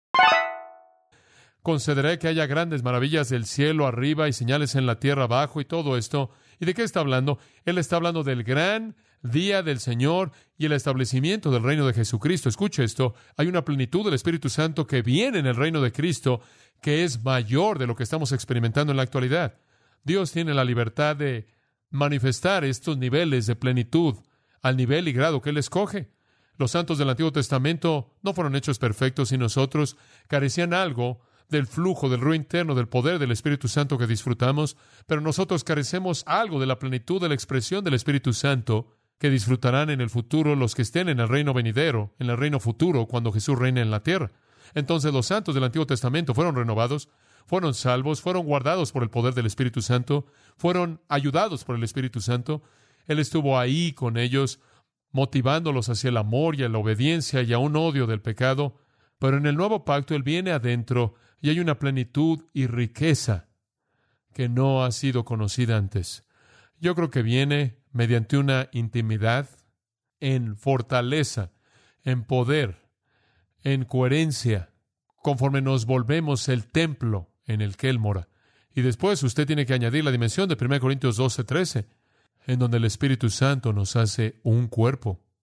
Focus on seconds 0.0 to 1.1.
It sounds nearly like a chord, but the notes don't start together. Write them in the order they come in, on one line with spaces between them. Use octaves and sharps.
C6 F#5 A5 D#6 E5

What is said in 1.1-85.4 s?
Concederé que haya grandes maravillas del cielo arriba y señales en la tierra abajo y todo esto. ¿Y de qué está hablando? Él está hablando del gran día del Señor y el establecimiento del reino de Jesucristo. Escuche esto. Hay una plenitud del Espíritu Santo que viene en el reino de Cristo que es mayor de lo que estamos experimentando en la actualidad. Dios tiene la libertad de manifestar estos niveles de plenitud al nivel y grado que Él escoge. Los santos del Antiguo Testamento no fueron hechos perfectos y nosotros carecían algo del flujo, del río interno, del poder del Espíritu Santo que disfrutamos, pero nosotros carecemos algo de la plenitud de la expresión del Espíritu Santo que disfrutarán en el futuro los que estén en el reino venidero, en el reino futuro, cuando Jesús reine en la tierra. Entonces los santos del Antiguo Testamento fueron renovados, fueron salvos, fueron guardados por el poder del Espíritu Santo, fueron ayudados por el Espíritu Santo. Él estuvo ahí con ellos, motivándolos hacia el amor y a la obediencia y a un odio del pecado. Pero en el nuevo pacto Él viene adentro y hay una plenitud y riqueza que no ha sido conocida antes. Yo creo que viene mediante una intimidad en fortaleza, en poder, en coherencia, conforme nos volvemos el templo en el que Él mora. Y después usted tiene que añadir la dimensión de 1 Corintios 12, 13, en donde el Espíritu Santo nos hace un cuerpo